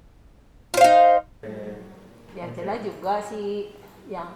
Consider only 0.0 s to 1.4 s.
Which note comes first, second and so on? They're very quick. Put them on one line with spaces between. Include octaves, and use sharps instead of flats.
F4 C5 F5 D#4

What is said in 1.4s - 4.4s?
iya. Ya jelas juga sih yang